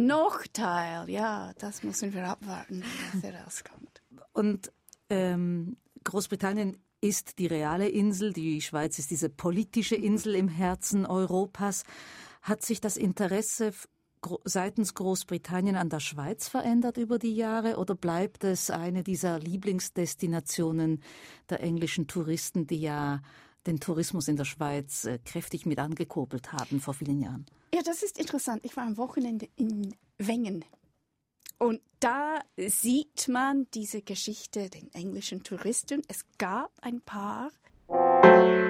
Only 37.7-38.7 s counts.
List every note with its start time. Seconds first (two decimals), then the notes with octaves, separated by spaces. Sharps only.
37.91 B2 F3 C4
38.23 F#3 A3 C5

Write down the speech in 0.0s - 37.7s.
Noch Teil, ja, das müssen wir abwarten, was herauskommt. Und ähm, Großbritannien ist die reale Insel, die Schweiz ist diese politische Insel im Herzen Europas. Hat sich das Interesse seitens Großbritannien an der Schweiz verändert über die Jahre oder bleibt es eine dieser Lieblingsdestinationen der englischen Touristen, die ja den Tourismus in der Schweiz äh, kräftig mit angekurbelt haben vor vielen Jahren? Ja, das ist interessant. Ich war am Wochenende in Wengen. Und da sieht man diese Geschichte den englischen Touristen. Es gab ein paar